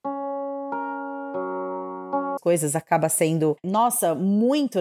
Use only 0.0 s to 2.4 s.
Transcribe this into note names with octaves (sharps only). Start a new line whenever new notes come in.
C#4
A#4
F#3
C#4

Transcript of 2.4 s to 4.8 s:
coisas acaba sendo, nossa, muito,